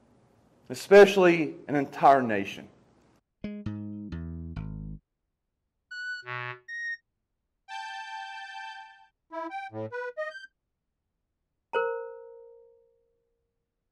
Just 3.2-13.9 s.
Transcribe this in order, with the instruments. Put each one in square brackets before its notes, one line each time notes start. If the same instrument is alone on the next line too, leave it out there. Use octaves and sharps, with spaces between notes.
[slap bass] G#3
G#2
E2
G#1
[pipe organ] F#6
B2
A#6
[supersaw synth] G5 A5 G6
[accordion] E4
G5
A2
B4
D#5
G6
[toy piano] A#4 C5 A#5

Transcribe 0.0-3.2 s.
especially an entire nation.